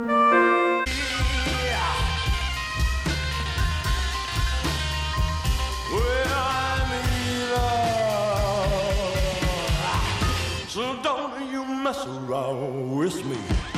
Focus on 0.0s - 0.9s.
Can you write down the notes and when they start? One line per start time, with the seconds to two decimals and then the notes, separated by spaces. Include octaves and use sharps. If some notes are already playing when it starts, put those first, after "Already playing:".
Already playing: A#3
0.08 D5
0.31 F4 C5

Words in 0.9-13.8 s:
mess around with me.